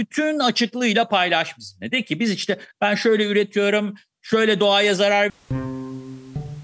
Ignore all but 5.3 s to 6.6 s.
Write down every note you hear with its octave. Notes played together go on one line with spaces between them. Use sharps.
C3
D3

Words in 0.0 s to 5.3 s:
bütün açıklığıyla paylaş bizimle. De ki biz işte ben şöyle üretiyorum, şöyle doğaya zarar